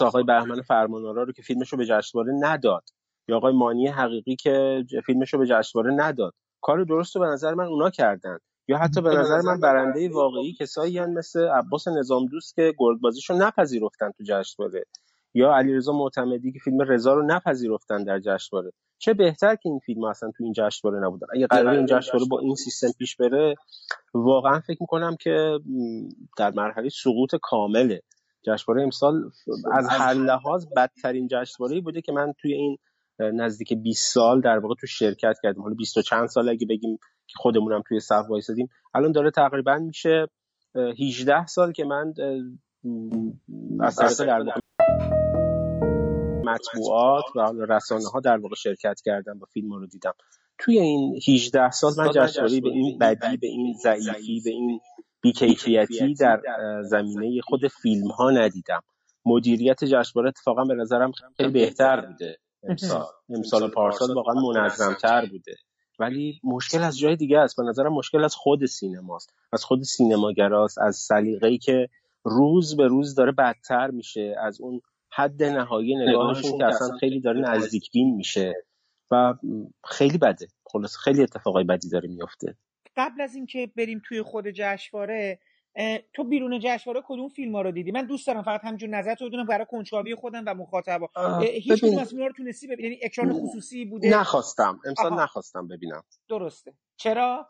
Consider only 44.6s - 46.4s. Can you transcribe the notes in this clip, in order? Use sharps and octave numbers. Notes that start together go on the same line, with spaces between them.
E5
E1 D#5
D#5
E3 D#5
D2 A#4